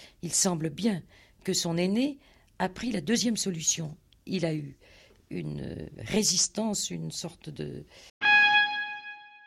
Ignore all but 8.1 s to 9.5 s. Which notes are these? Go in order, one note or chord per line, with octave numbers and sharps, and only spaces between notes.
G#5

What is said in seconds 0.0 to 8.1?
Il semble bien que son aîné a pris la deuxième solution. Il a eu une résistance, une sorte de,